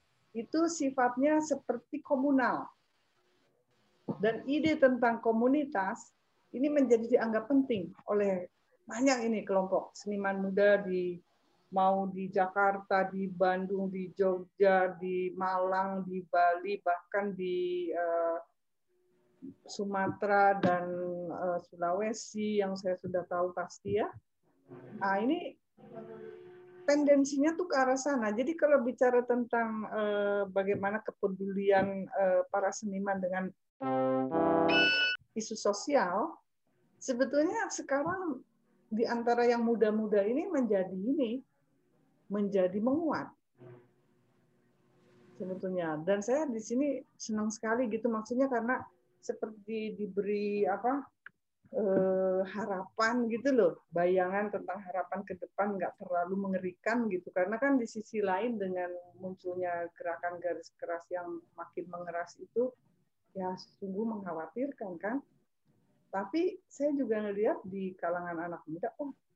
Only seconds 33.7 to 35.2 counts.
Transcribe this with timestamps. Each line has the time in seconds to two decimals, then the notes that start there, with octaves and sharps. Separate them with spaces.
33.82 C3 C4
34.32 E2 G2 E3
34.69 F#6 E7